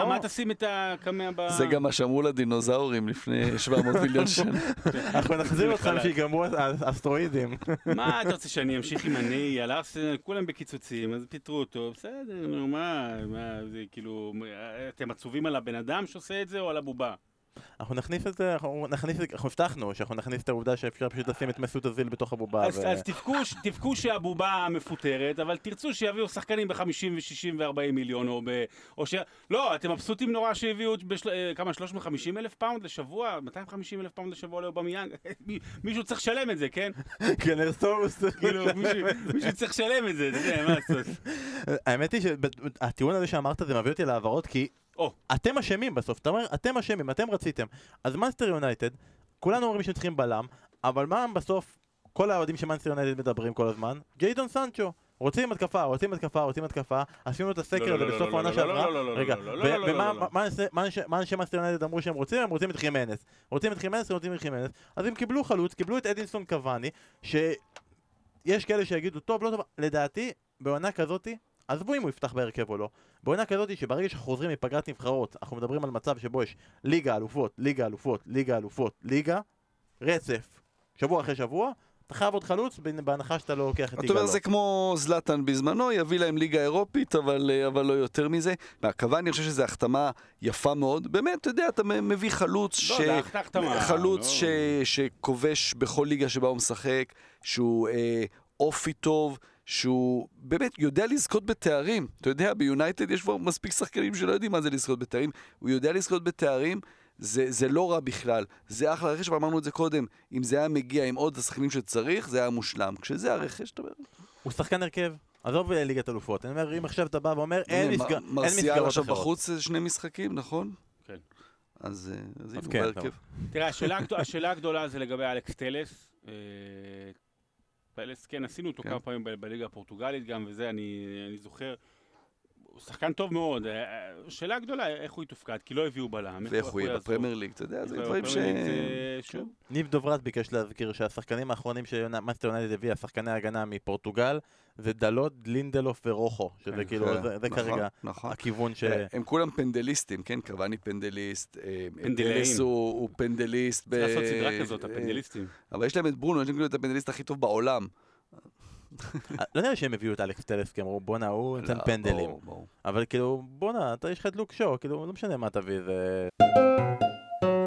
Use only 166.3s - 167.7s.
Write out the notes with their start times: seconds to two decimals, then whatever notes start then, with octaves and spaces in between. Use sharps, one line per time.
166.40 F5
166.56 C4
166.78 B2
167.01 F5
167.42 F#3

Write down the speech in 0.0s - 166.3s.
מה תשים את הקמע ב... זה גם מה שאמרו לדינוזאורים לפני 700 מיליון שנה. אנחנו נחזיר לחל"ת. שיגמרו האסטרואידים. מה אתה רוצה שאני אמשיך עם הני על ארסנל, כולם בקיצוצים, אז פיטרו אותו, בסדר, נו מה, מה, זה כאילו, אתם עצובים על הבן אדם שעושה את זה או על הבובה? אנחנו נכניס את זה, אנחנו נכניס, את- אנחנו הבטחנו שאנחנו נכניס את העובדה שאפשר פשוט לשים את מסוט אוזיל בתוך הבובה. אז, ו- אז תבכו, תבכו שהבובה מפוטרת, אבל תרצו שיביאו שחקנים ב-50 ו-60 ו-40 מיליון, או ב... או ש... לא, אתם מבסוטים נורא שהביאו את בשל... אה, כמה, 350 אלף פאונד לשבוע? 250 אלף פאונד לשבוע לאובמיאנג? מי- מישהו צריך לשלם את זה, כן? גאנרזאורוס. כאילו, מישהו, מישהו צריך לשלם את זה, אתה יודע, מה לעשות? האמת היא שהטיעון הזה שאמרת זה מביא אותי להעברות כי או, אתם אשמים בסוף, אתה אומר אתם אשמים, אתם רציתם. אז מנסטר יונייטד, כולנו אומרים שהם צריכים בלם, אבל מה בסוף כל האוהדים של מנסטר יונייטד מדברים כל הזמן? ג'יידון סנצ'ו. רוצים התקפה, רוצים התקפה, רוצים התקפה, עשינו את הסקר הזה בסוף העונה שעברה, רגע, ומה. מה אנשי- יונייטד אמרו שהם רוצים? הם רוצים את חימנס, רוצים את חימנס, רוצים את חימנס, אז הם קיבלו חלוץ, קיבלו את אדינסון קוואני, שיש כאלה שיגידו טוב, לא טוב, לדעתי, בעונה כזאתי, עזבו אם הוא יפתח בהרכב או לא, בעונה כזאתי שברגע שאנחנו חוזרים מפגרת נבחרות, אנחנו מדברים על מצב שבו יש ליגה אלופות, ליגה אלופות, ליגה אלופות, ליגה, רצף, שבוע אחרי שבוע, אתה חייב עוד חלוץ, בהנחה שאתה לא לוקח את אתה יגאל. אומר, זה כמו זלאטן בזמנו, יביא להם ליגה אירופית, אבל, אה, אבל לא יותר מזה. מהקוואני, אני חושב שזו החתמה יפה מאוד. באמת, אתה יודע, אתה מביא חלוץ ש... לא, החתמה, חלוץ לא. ש... שכובש בכל ליגה שבה הוא משחק, שהוא אה, אופי טוב, שהוא באמת יודע לזכות בתארים. אתה יודע, ביונייטד יש כבר מספיק שחקנים שלא יודעים מה זה לזכות בתארים. הוא יודע לזכות בתארים. זה, זה לא רע בכלל, זה אחלה רכש, ואמרנו את זה קודם, אם זה היה מגיע עם עוד השחקנים שצריך, זה היה מושלם. כשזה הרכש, אתה אומר, הוא שחקן הרכב, עזוב ליגת אלופות. אני אומר, אם עכשיו אתה בא ואומר, אין הנה, מסגר- מ- אין מרסיאל מסגרות עכשיו אחרות. בחוץ זה שני משחקים, נכון? כן. אז אה, אז הנה, הוא כן, בהרכב. תראה, השאלה, הגדול- השאלה הגדולה זה לגבי אלכס טלס. טלס, כן, עשינו אותו כן. כמה פעמים בליגה הפורטוגלית גם, וזה, אני, אני זוכר. הוא שחקן טוב מאוד. אה, אה, השאלה הגדולה, איך הוא יתופקד, כי לא הביאו בלם. ואיך הוא יהיה? בפרמייר ליג, אתה יודע, זה הוא דברים ש... כן. ניב דוברת ביקש להזכיר שהשחקנים האחרונים שמנצ'סטר יונייטד הביאה, שחקני הגנה מפורטוגל, זה דלות, לינדלוף ורוחו, שזה כן. כאילו, זה זה נכון, כרגע נכון. הכיוון ש... אה, הם כולם פנדליסטים, כן? קוואני פנדליסט, אה, פנדלאים. טלס הוא פנדליסט. צריך לעשות סדרה כזאת, אה, הפנדליסטים. אבל יש להם את ברונו, יש להם כאילו את הפנדליסט הכי טוב בעולם. לא נראה שהם הביאו את אלכס טלס, כי אמרו בואנה הוא נותן לא, פנדלים. ברור, ברור. אבל כאילו בואנה אתה יש לך את לוק שואו, כאילו לא משנה מה תביא, זה...